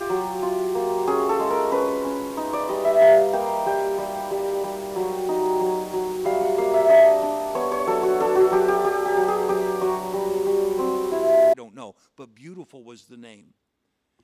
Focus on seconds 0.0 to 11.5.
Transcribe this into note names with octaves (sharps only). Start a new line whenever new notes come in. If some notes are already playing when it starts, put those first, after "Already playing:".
Already playing: F4 G4
F#3
F4
A#3
C#4 G#4
A4
G#3
A#4
C#4 B4
C#4
D#4
D5
G3 D#5
E5
G3 F5
A#3 G5
G3 G5
G3
G3
G3
F#3
D#4
F#3
F#3
G3 F5
F#5
A#3 F5
E5
D4 D#5
D4
B3 C#5
C#5
F#3 A4
F#4
D4 A4
F#4
F#3 G4
G4
F#3 G4
G4
F#3
G#4
F#3 G4
F#3 F#4
G3
G3
C4
E4